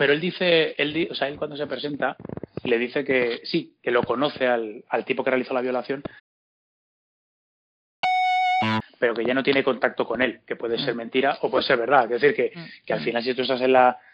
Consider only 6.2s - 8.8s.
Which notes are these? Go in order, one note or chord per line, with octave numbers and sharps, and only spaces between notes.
F#5
A2